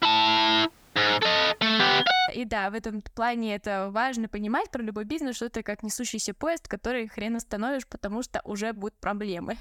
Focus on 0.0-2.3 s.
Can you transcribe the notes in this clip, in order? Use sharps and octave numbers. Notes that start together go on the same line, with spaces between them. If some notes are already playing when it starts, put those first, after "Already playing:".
E4 A5
G#2
A4 D#5
A3
B3 G4
F5 F#5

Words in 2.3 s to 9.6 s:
И да, в этом плане это важно понимать про любой бизнес, что это как несущийся поезд, который хрен остановишь, потому что уже будут проблемы.